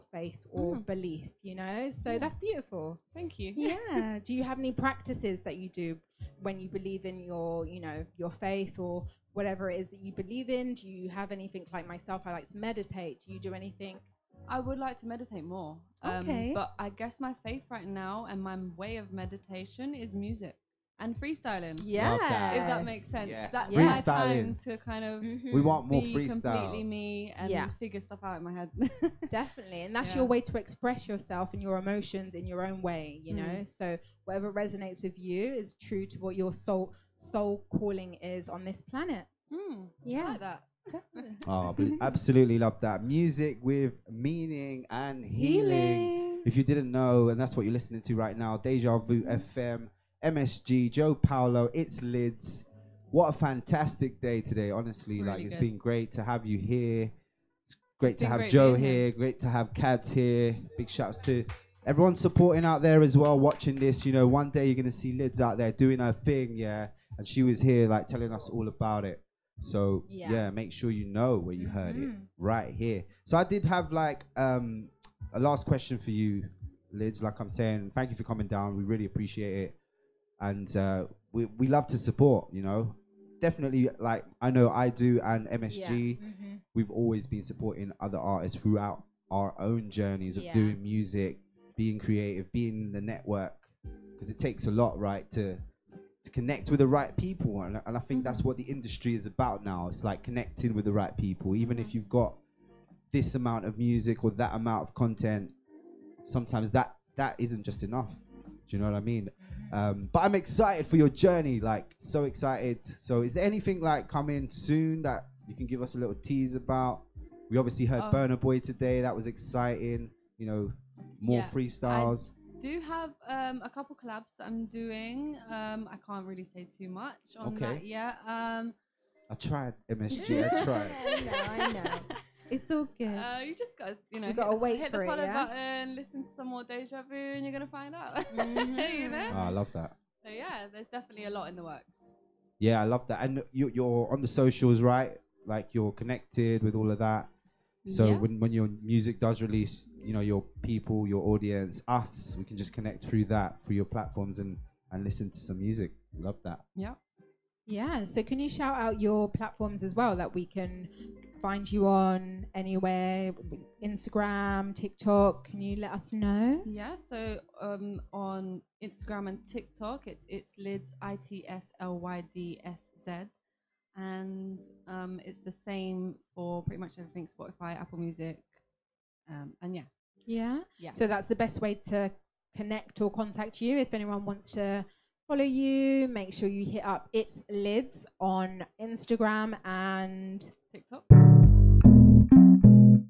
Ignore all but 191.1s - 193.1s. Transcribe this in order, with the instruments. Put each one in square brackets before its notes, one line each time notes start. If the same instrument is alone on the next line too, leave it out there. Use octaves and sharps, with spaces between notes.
[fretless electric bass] A#2 D3 F#3
G1
D1 A#2 G#3 B3
F#3 C4
B2 G#3